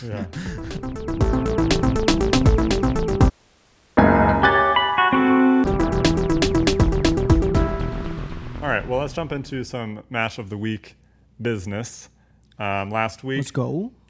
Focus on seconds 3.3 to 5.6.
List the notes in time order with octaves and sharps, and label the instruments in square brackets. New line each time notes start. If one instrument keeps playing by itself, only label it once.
[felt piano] F#1 C#2 G#5
[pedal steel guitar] G4 C#5 [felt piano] G#5 F#6 A6
[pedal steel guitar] B5
F#4
C4 F#4 A4